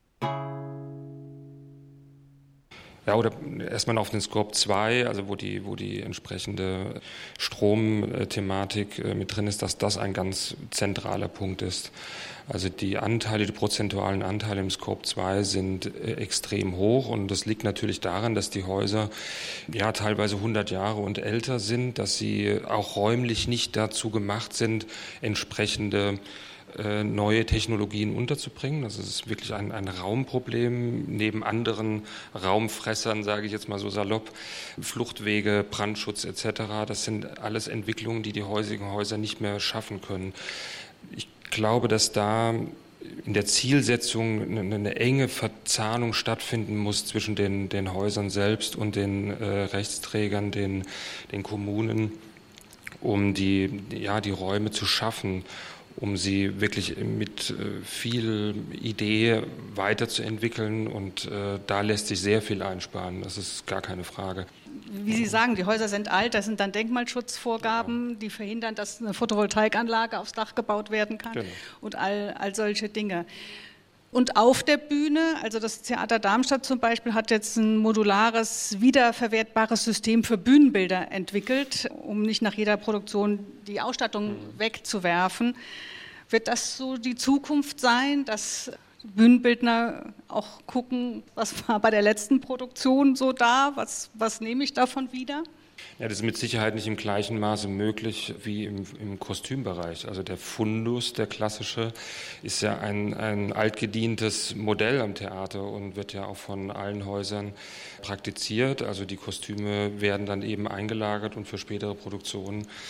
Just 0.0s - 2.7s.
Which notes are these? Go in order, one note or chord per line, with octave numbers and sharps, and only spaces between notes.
C#3 E4 G#4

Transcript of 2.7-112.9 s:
ja, oder erstmal auf den Scope 2, also wo die, wo die entsprechende Stromthematik äh, mit drin ist, dass das ein ganz zentraler Punkt ist. Also die Anteile, die prozentualen Anteile im Scope 2 sind äh, extrem hoch und das liegt natürlich daran, dass die Häuser ja teilweise 100 Jahre und älter sind, dass sie auch räumlich nicht dazu gemacht sind, entsprechende neue Technologien unterzubringen. Das ist wirklich ein, ein Raumproblem neben anderen Raumfressern, sage ich jetzt mal so salopp, Fluchtwege, Brandschutz etc. Das sind alles Entwicklungen, die die heutigen Häuser nicht mehr schaffen können. Ich glaube, dass da in der Zielsetzung eine, eine, enge Verzahnung stattfinden muss zwischen den, den Häusern selbst und den äh, Rechtsträgern, den, den Kommunen, um die, ja, die Räume zu schaffen um sie wirklich mit äh, viel Idee weiterzuentwickeln. Und äh, da lässt sich sehr viel einsparen. Das ist gar keine Frage. Wie Sie sagen, die Häuser sind alt, das sind dann Denkmalschutzvorgaben, die verhindern, dass eine Photovoltaikanlage aufs Dach gebaut werden kann genau. und all, all solche Dinge. Und auf der Bühne, also das Theater Darmstadt zum Beispiel, hat jetzt ein modulares, wiederverwertbares System für Bühnenbilder entwickelt, um nicht nach jeder Produktion die Ausstattung mhm. wegzuwerfen. Wird das so die Zukunft sein, dass Bühnenbildner auch gucken, was war bei der letzten Produktion so da, was, was nehme ich davon wieder? Ja, das ist mit Sicherheit nicht im gleichen Maße möglich wie im, im Kostümbereich. Also der Fundus, der klassische, ist ja ein, ein altgedientes Modell am Theater und wird ja auch von allen Häusern praktiziert. Also die Kostüme werden dann eben eingelagert und für spätere Produktionen